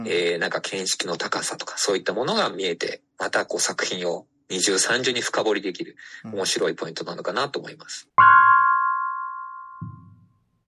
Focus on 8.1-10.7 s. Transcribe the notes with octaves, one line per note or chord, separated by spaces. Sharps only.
C6 C#6 F6 F#6 G#6